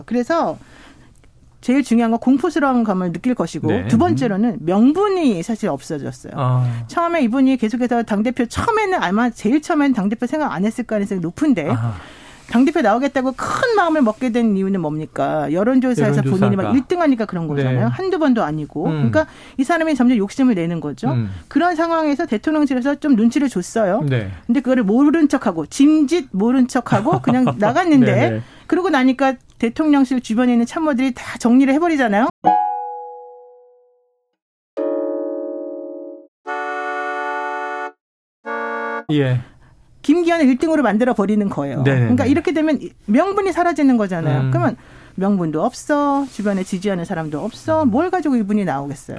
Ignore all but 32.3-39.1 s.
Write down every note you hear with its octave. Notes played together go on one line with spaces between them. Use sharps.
B4 F#5 G#5
D4 D#4 F4 A4 C#5 D#5
D4 F#4 A4
A#3 D4 C#5